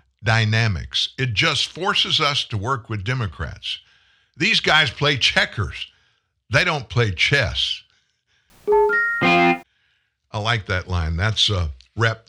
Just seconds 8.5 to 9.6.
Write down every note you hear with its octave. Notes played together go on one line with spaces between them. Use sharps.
G#4 A5
F6 A#6
F3 C4 F4 C7